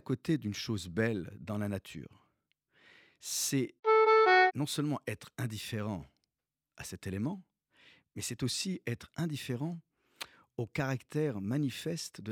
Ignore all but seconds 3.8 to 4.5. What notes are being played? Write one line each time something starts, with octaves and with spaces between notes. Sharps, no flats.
A4
A4
F#4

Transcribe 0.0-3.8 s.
côté d'une chose belle dans la nature, c'est